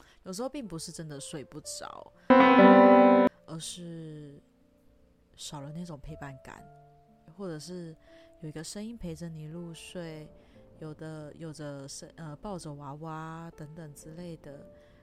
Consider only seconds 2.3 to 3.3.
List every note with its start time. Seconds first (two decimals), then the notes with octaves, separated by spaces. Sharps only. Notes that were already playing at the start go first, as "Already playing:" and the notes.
Already playing: B3 C4
2.40 B3
2.58 G3